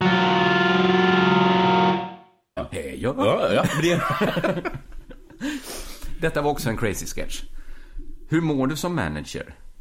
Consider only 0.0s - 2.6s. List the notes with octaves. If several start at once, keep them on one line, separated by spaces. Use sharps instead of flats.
F#3 F4